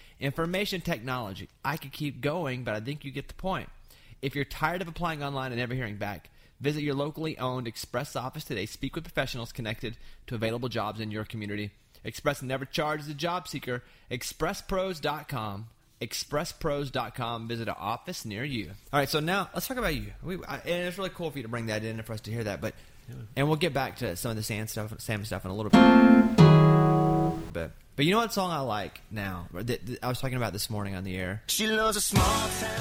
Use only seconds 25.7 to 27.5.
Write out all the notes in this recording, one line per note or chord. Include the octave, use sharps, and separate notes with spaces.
A3 A#3 C4 F4 A5
D#3 F#3 E4 G#4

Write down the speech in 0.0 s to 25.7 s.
information technology. I could keep going, but I think you get the point. If you're tired of applying online and never hearing back, visit your locally owned Express office today. Speak with professionals connected to available jobs in your community. Express never charges a job seeker. ExpressPros.com. ExpressPros.com. Visit an office near you. All right, so now let's talk about you. We, I, and it's really cool for you to bring that in and for us to hear that. But and we'll get back to some of the Sam stuff, Sam stuff in a little